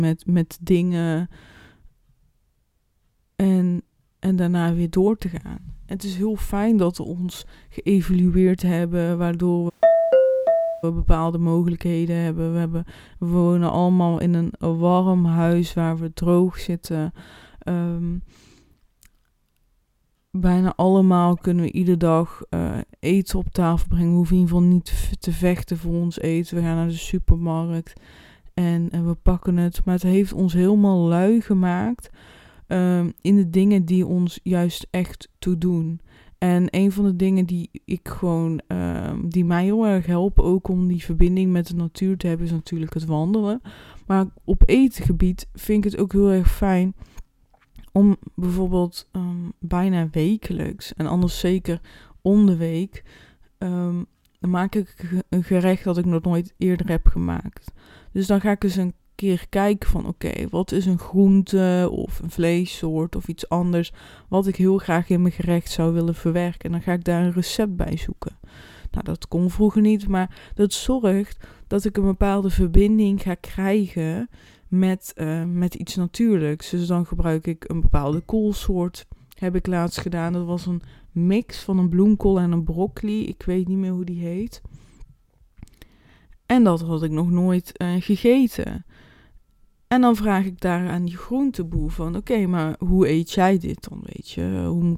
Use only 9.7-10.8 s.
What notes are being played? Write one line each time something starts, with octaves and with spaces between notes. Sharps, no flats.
E5
C5
E5